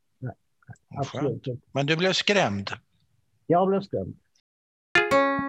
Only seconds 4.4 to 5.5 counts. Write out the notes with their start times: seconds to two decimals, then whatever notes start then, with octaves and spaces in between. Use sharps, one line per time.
4.95 F4 G#4
5.11 C#4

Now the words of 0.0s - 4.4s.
nej. Absolut. Men du blev skrämd? Jag blev skrämd.